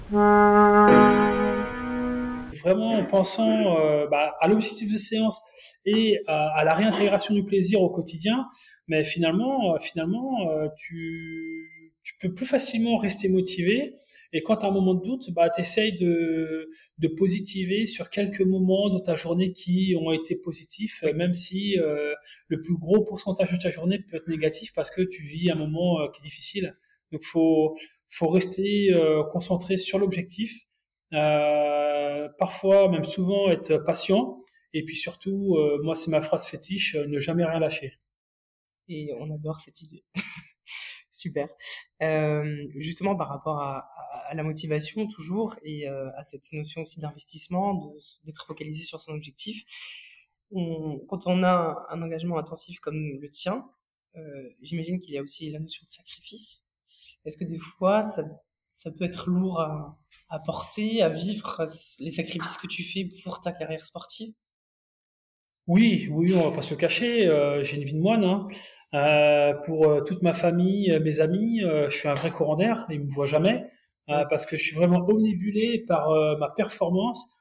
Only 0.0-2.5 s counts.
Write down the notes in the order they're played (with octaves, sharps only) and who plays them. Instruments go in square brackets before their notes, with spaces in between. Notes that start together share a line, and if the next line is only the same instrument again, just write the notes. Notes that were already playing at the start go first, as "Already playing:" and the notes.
[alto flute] G#3
[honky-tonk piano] D#3 B3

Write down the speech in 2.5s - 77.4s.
vraiment en pensant euh, bah, à l'objectif de séance et à, la réintégration du plaisir au quotidien, mais finalement, finalement, tu tu peux plus facilement rester motivé. Et quand tu as un moment de doute, bah, tu essayes de, de positiver sur quelques moments de ta journée qui ont été positifs, même si le plus gros pourcentage de ta journée peut être négatif parce que tu vis un moment qui est difficile. Donc faut faut rester euh, concentré sur l'objectif. Euh, parfois, même souvent, être patient. Et puis surtout, euh, moi, c'est ma phrase fétiche ne jamais rien lâcher. Et on adore cette idée. Super. Euh, justement, par rapport à, à, la motivation toujours et à cette notion aussi d'investissement, d'être focalisé sur son objectif, on, quand on a un, engagement intensif comme le tien, j'imagine qu'il y a aussi la notion de sacrifice. Est-ce que des fois, ça, ça peut être lourd à, à porter, à vivre les sacrifices que tu fais pour ta carrière sportive? Oui, oui, on va pas se cacher. Euh, j'ai une vie de moine. Hein. Euh, pour euh, toute ma famille, mes amis, je suis un vrai courant d'air. Ils me voient jamais parce que je suis vraiment omnibulé par ma performance